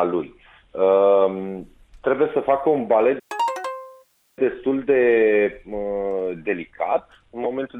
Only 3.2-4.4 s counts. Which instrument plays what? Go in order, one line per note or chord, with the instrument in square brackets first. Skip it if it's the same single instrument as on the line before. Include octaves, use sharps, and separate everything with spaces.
[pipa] G#4
A#5
C5
F#4
C5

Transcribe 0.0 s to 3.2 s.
lui. Uh, trebuie să facă un balet